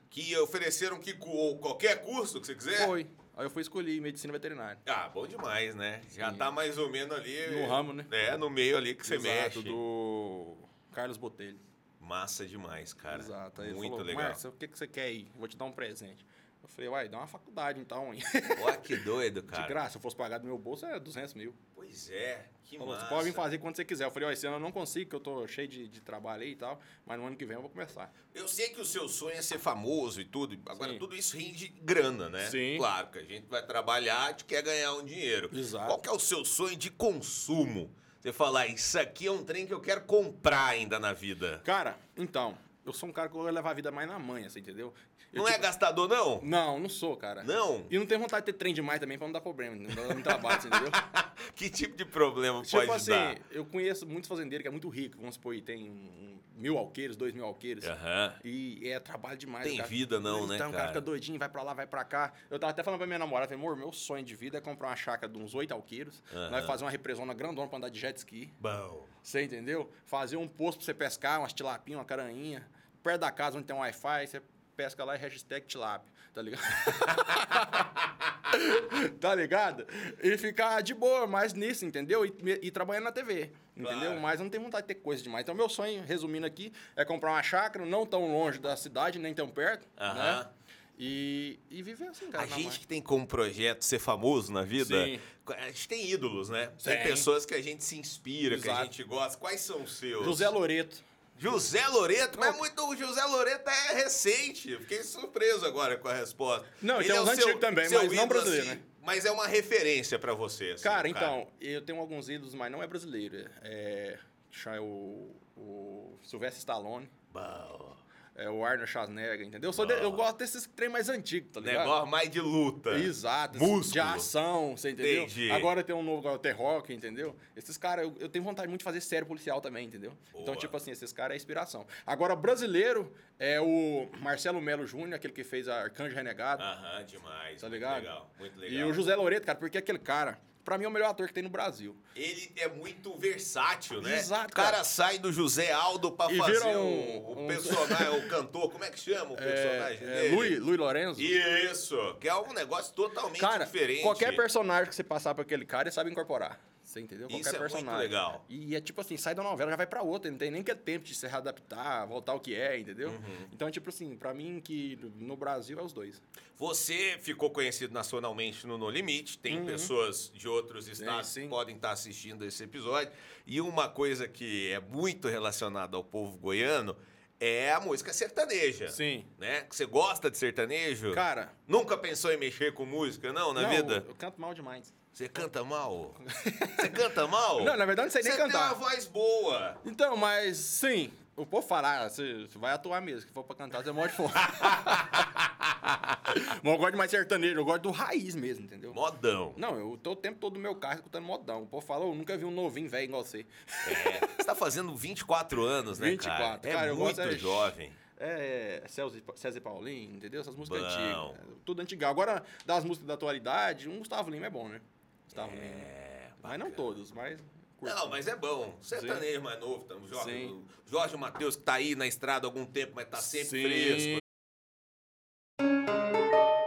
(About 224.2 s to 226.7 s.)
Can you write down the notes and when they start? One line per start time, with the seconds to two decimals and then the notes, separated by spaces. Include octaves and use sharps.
225.59 C#4
225.87 G#3
226.14 A4
226.33 D#5